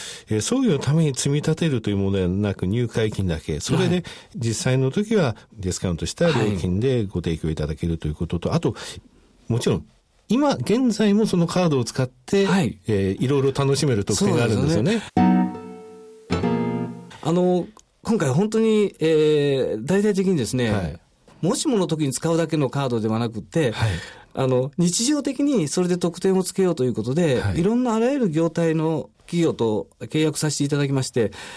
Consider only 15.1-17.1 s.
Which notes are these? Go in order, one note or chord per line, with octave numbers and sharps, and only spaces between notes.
F#3 B3 D#4 E4 A4 F#5
A4
F2 C3 E3 D4 A4 C#5
B2 F3 A#3 G#4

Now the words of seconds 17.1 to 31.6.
あの、今回本当に、えー、大々的にですね、はいもしもの時に使うだけのカードではなくて、はい。あの、日常的にそれで特典をつけようということで、はい。い、ろんなあらゆる業態の企業と契約させていただきまして、